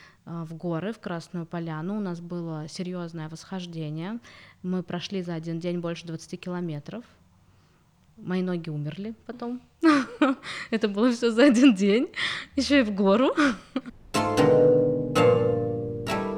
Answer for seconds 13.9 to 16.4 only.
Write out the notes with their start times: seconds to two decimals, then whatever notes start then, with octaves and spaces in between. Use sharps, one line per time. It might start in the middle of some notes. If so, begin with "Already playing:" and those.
14.14 G#2 A3 F4 A5 C6
14.37 B2 D3 D#3 G#3 A#4
15.15 G2 A#2 F3 F5 A5
16.07 G3 A3 E4 A#4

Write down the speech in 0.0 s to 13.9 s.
Э, в горы, в Красную Поляну. У нас было серьезное восхождение. Мы прошли за один день больше 20 километров. Мои ноги умерли потом. Это было все за один день, еще и в гору.